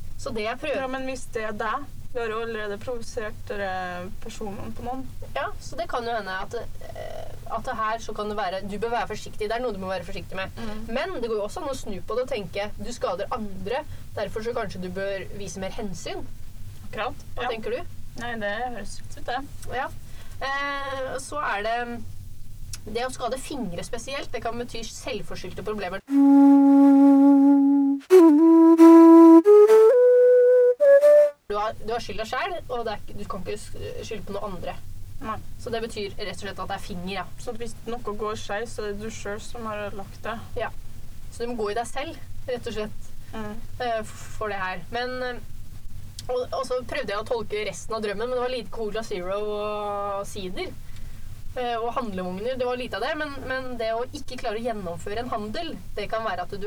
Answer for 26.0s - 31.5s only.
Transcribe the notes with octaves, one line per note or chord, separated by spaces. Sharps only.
C#4
F#4
E4
D4
E4
E4
G#4
A4
C#5
B4
D5
C#5
D5